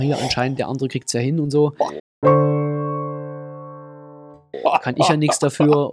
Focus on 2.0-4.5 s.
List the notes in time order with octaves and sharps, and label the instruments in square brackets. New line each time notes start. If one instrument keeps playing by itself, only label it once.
[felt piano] D3 C5 C#6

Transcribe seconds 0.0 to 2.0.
Hier anscheinend, der andere kriegt es ja hin und so.